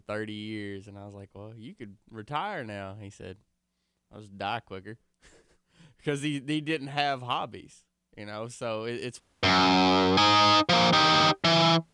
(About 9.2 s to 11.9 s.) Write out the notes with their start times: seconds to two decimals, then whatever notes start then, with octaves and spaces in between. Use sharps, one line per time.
9.43 F#2
10.17 D#4 G#5
10.69 F3 A#3
10.93 D#4 G4
11.44 E3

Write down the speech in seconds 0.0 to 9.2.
30 years. And I was like, "Well, you could retire now." He said, "I'll just die quicker," because he he didn't have hobbies, you know. So it, it's